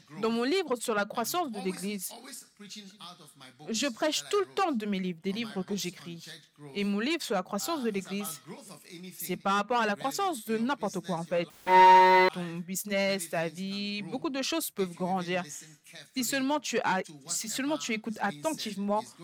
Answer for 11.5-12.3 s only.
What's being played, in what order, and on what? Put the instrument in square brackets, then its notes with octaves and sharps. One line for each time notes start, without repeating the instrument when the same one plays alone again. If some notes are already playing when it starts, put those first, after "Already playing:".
[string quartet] F#3 [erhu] A#5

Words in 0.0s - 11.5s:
dans mon livre sur la croissance de l'Église, je prêche tout le temps de mes livres, des livres que j'écris. Et mon livre sur la croissance de l'Église, c'est par rapport à la croissance de n'importe quoi en fait.